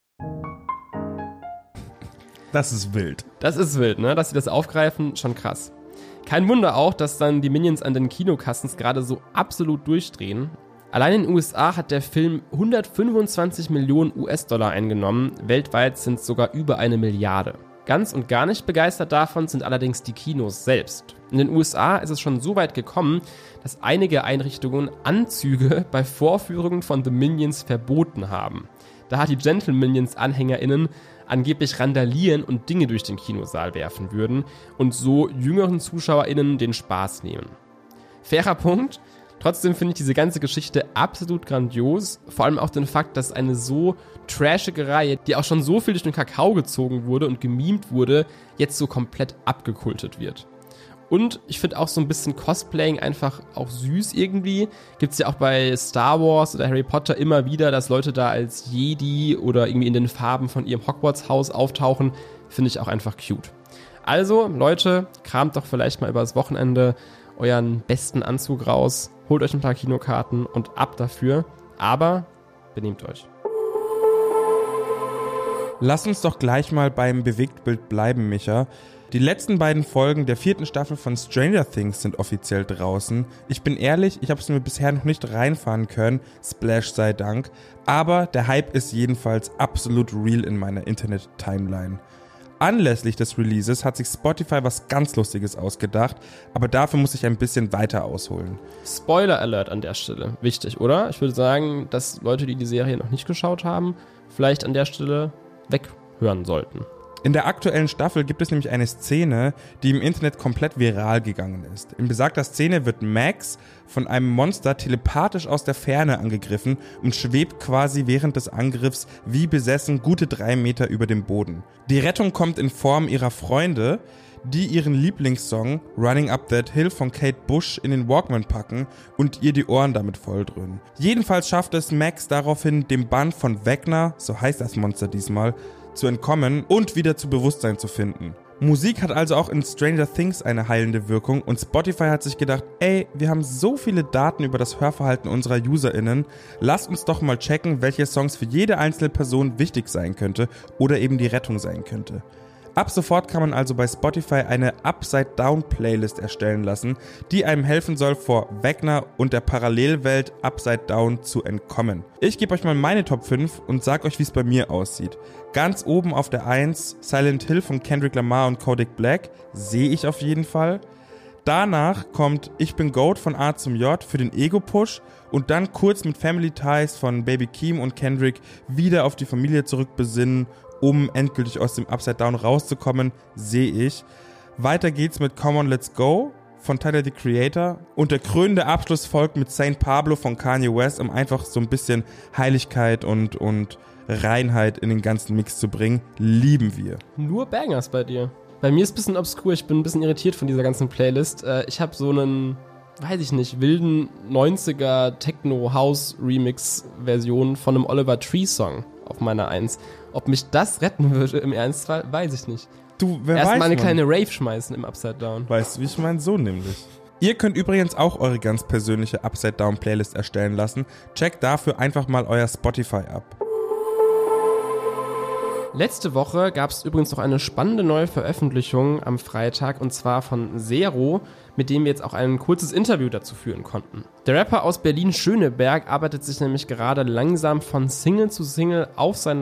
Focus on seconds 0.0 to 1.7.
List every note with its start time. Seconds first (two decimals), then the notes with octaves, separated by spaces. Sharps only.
0.19 F1 D#2 D#3 G#5
0.44 C#6
0.69 C6
0.93 F#2 D#3 G#3 A#5
1.18 G#5
1.42 F5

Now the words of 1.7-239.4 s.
Das ist wild. Das ist wild, ne? Dass sie das aufgreifen, schon krass. Kein Wunder auch, dass dann die Minions an den Kinokassens gerade so absolut durchdrehen. Allein in den USA hat der Film 125 Millionen US-Dollar eingenommen. Weltweit sind es sogar über eine Milliarde. Ganz und gar nicht begeistert davon sind allerdings die Kinos selbst. In den USA ist es schon so weit gekommen, dass einige Einrichtungen Anzüge bei Vorführungen von The Minions verboten haben. Da die Gentleminions AnhängerInnen angeblich randalieren und Dinge durch den Kinosaal werfen würden und so jüngeren ZuschauerInnen den Spaß nehmen. Fairer Punkt. Trotzdem finde ich diese ganze Geschichte absolut grandios. Vor allem auch den Fakt, dass eine so trashige Reihe, die auch schon so viel durch den Kakao gezogen wurde und gemimt wurde, jetzt so komplett abgekultet wird. Und ich finde auch so ein bisschen Cosplaying einfach auch süß irgendwie. Gibt es ja auch bei Star Wars oder Harry Potter immer wieder, dass Leute da als Jedi oder irgendwie in den Farben von ihrem Hogwarts-Haus auftauchen. Finde ich auch einfach cute. Also, Leute, kramt doch vielleicht mal übers Wochenende euren besten Anzug raus, holt euch ein paar Kinokarten und ab dafür. Aber benehmt euch. Lass uns doch gleich mal beim Bewegtbild bleiben, Micha. Die letzten beiden Folgen der vierten Staffel von Stranger Things sind offiziell draußen. Ich bin ehrlich, ich habe es mir bisher noch nicht reinfahren können, Splash sei Dank, aber der Hype ist jedenfalls absolut real in meiner Internet-Timeline. Anlässlich des Releases hat sich Spotify was ganz Lustiges ausgedacht, aber dafür muss ich ein bisschen weiter ausholen. Spoiler Alert an der Stelle. Wichtig, oder? Ich würde sagen, dass Leute, die die Serie noch nicht geschaut haben, vielleicht an der Stelle weghören sollten. In der aktuellen Staffel gibt es nämlich eine Szene, die im Internet komplett viral gegangen ist. In besagter Szene wird Max von einem Monster telepathisch aus der Ferne angegriffen und schwebt quasi während des Angriffs wie besessen gute drei Meter über dem Boden. Die Rettung kommt in Form ihrer Freunde, die ihren Lieblingssong Running Up That Hill von Kate Bush in den Walkman packen und ihr die Ohren damit volldröhnen. Jedenfalls schafft es Max daraufhin, dem Band von Wegner, so heißt das Monster diesmal, zu entkommen und wieder zu Bewusstsein zu finden. Musik hat also auch in Stranger Things eine heilende Wirkung und Spotify hat sich gedacht, ey, wir haben so viele Daten über das Hörverhalten unserer UserInnen, lasst uns doch mal checken, welche Songs für jede einzelne Person wichtig sein könnte oder eben die Rettung sein könnte. Ab sofort kann man also bei Spotify eine Upside-Down-Playlist erstellen lassen, die einem helfen soll, vor Wegner und der Parallelwelt Upside Down zu entkommen. Ich gebe euch mal meine Top 5 und sag euch, wie es bei mir aussieht. Ganz oben auf der 1 Silent Hill von Kendrick Lamar und Kodak Black, sehe ich auf jeden Fall. Danach kommt Ich bin Goat von A zum J für den Ego-Push und dann kurz mit Family Ties von Baby Keem und Kendrick wieder auf die Familie zurückbesinnen um endgültig aus dem Upside Down rauszukommen, sehe ich. Weiter geht's mit Come on, let's go von Tyler the Creator und der krönende Abschluss folgt mit Saint Pablo von Kanye West, um einfach so ein bisschen Heiligkeit und, und Reinheit in den ganzen Mix zu bringen. Lieben wir. Nur Bangers bei dir. Bei mir ist ein bisschen obskur, ich bin ein bisschen irritiert von dieser ganzen Playlist. Äh, ich habe so einen, weiß ich nicht, wilden 90er Techno-House-Remix-Version von einem Oliver Tree-Song auf meiner Eins. Ob mich das retten würde im Ernstfall, weiß ich nicht. Du, wer Erstmal weiß, eine Mann. kleine Rave schmeißen im Upside Down. Weißt du, wie ich mein Sohn nämlich. Ihr könnt übrigens auch eure ganz persönliche Upside Down Playlist erstellen lassen. Checkt dafür einfach mal euer Spotify ab. Letzte Woche gab es übrigens noch eine spannende neue Veröffentlichung am Freitag und zwar von Zero, mit dem wir jetzt auch ein kurzes Interview dazu führen konnten. Der Rapper aus Berlin-Schöneberg arbeitet sich nämlich gerade langsam von Single zu Single auf sein